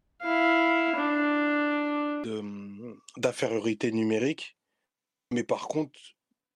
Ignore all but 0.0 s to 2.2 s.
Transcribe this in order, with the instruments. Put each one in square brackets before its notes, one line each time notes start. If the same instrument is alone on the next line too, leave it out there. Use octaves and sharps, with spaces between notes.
[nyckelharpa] E4 F5
D4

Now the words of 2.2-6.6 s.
d'infériorité numérique. Mais par contre,